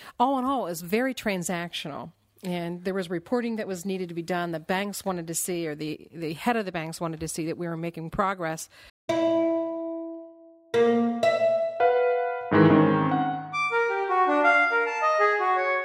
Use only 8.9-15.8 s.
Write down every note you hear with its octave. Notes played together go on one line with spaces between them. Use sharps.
E4
A#3
E5
B4 F5 F#5
G#2 D#3 E3 G#3
G#2 D#3 C4 C#4
F#5
D6
A#4
G4
F#4
D4
F5
A#4
A5
D#5
G#4
F#4
C#5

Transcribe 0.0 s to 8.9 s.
all in all, it was very transactional. And there was reporting that was needed to be done. The banks wanted to see, or the, the head of the banks wanted to see that we were making progress